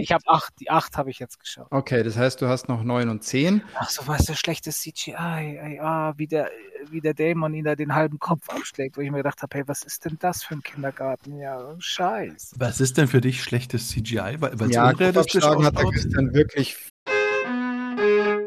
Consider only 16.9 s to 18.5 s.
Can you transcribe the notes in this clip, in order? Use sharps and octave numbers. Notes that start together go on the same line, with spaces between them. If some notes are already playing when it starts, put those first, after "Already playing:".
G#4 C5
B3
G#3 G#4